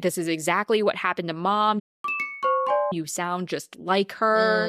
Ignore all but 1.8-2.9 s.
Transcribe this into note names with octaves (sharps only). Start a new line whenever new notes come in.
D6 E7
C#7
C5 C#6
D5 G#5 C6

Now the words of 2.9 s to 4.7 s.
You sound just like her.